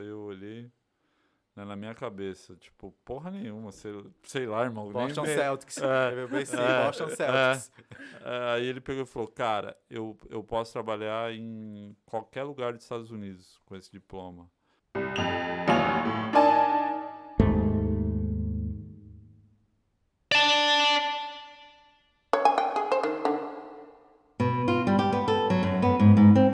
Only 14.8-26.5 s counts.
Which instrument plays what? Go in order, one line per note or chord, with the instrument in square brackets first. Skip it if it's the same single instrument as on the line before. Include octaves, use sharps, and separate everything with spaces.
[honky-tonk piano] C2
F2 F7
A1 D#2 F#3 F4 G#5 F7
A2
D4 D#4 A#4 D5 G#5 A5
[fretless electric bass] D#2 G#2 A3
[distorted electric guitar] D5 A5
[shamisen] C#5
G#5
G5
G#4
C5
D#3
D3
[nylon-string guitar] B2
F4
G3
G4
B3
A4
F#3
F#2
B3
G#2
G#2
C4